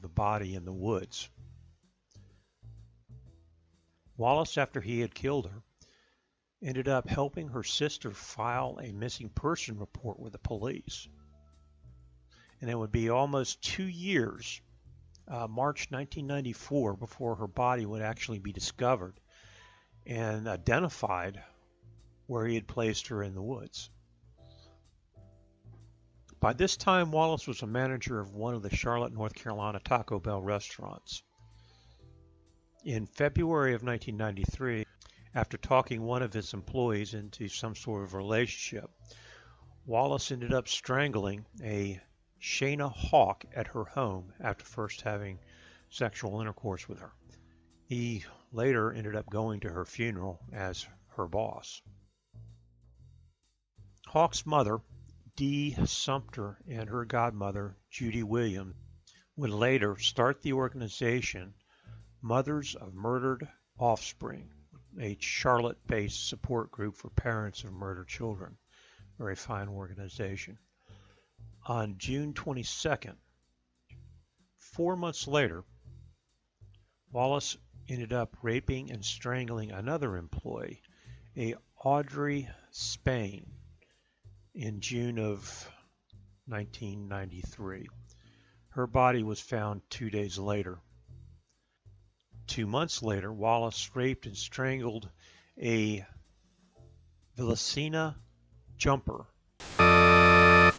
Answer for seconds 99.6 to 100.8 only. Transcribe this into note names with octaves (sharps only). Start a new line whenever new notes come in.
F2 A4 D5 D#5 D#6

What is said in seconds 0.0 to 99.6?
the body in the woods. Wallace, after he had killed her, ended up helping her sister file a missing person report with the police. And it would be almost two years, uh, March 1994, before her body would actually be discovered and identified where he had placed her in the woods. By this time, Wallace was a manager of one of the Charlotte, North Carolina Taco Bell restaurants. In February of 1993, after talking one of his employees into some sort of relationship, Wallace ended up strangling a Shawna Hawk at her home after first having sexual intercourse with her. He later ended up going to her funeral as her boss. Hawk's mother, Dee Sumter, and her godmother, Judy Williams, would later start the organization Mothers of Murdered Offspring, a Charlotte based support group for parents of murdered children. Very fine organization. On June 22nd, four months later, Wallace ended up raping and strangling another employee, a Audrey Spain, in June of 1993. Her body was found two days later. Two months later, Wallace raped and strangled a Valencia Jumper.